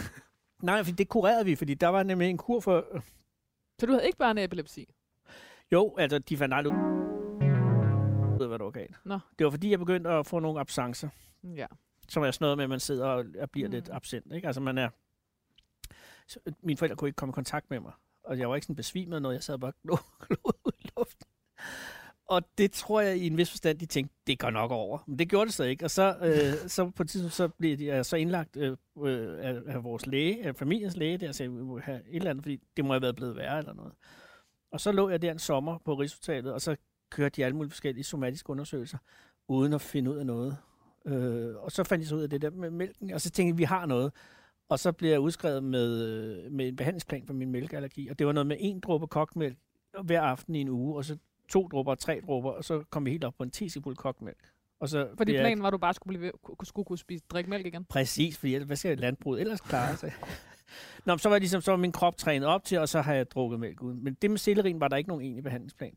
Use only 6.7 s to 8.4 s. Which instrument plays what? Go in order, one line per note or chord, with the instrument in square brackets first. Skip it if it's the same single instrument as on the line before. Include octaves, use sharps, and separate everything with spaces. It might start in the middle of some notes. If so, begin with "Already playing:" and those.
Already playing: [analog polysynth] F#3 G#3 C#4 D#4 F#4
[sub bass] C#3 [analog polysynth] F#3
[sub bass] B2 [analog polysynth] E3
[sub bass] A#2 [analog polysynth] C#3
[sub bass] G#2 [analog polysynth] C#3
[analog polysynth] B2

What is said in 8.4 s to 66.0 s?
ud af, hvad der var galt. Nå. Det var fordi, jeg begyndte at få nogle absencer, Ja. som er sådan noget med, at man sidder og bliver mm. lidt absent. Ikke? Altså, man er... Så, mine forældre kunne ikke komme i kontakt med mig, og jeg var ikke sådan besvimet noget. Jeg sad bare og ud i luften. Og det tror jeg i en vis forstand, de tænkte, det går nok over. Men det gjorde det så ikke. Og så, øh, så på et tidspunkt så blev de øh, så indlagt øh, øh, af, af, vores læge, af familiens læge, der sagde, vi må have et eller andet, fordi det må have været blevet værre eller noget. Og så lå jeg der en sommer på Rigshospitalet, og så kørte de alle mulige forskellige somatiske undersøgelser, uden at finde ud af noget. Øh, og så fandt jeg så ud af det der med mælken, og så tænkte jeg, vi har noget. Og så blev jeg udskrevet med, øh, med en behandlingsplan for min mælkeallergi, og det var noget med en dråbe kokmælk hver aften i en uge, og så to dråber og tre dråber, og så kom vi helt op på en 10 kokmælk. Og så Fordi planen var, at du bare skulle, blive, skulle kunne spise, drikke mælk igen. Præcis, fordi hvad skal landbruget ellers klare sig? Nå, så var, ligesom, så var min krop trænet op til, og så har jeg drukket mælk uden. Men det med sellerien var der ikke nogen egentlig behandlingsplan